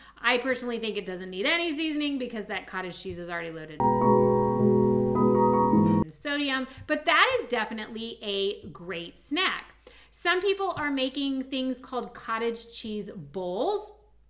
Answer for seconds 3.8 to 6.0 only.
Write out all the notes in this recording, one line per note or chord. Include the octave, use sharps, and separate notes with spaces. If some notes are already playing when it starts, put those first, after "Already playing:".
Already playing: B2 G#3 B3 G5 A#5 B5
B2 G#3 B3 A#5 C#6
B2 G#3 B3
B2 G#3 B3 B5 D#6
A#5 C#6
A#5 C#6
G#2 E3 A#3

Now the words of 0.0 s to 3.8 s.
I personally think it doesn't need any seasoning because that cottage cheese is already loaded